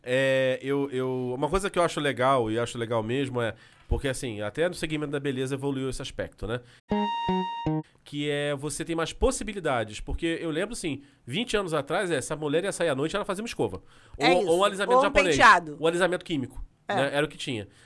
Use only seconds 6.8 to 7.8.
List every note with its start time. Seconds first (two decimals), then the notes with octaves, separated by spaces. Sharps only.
6.91 G#3 A#5
7.29 F#3
7.66 D#3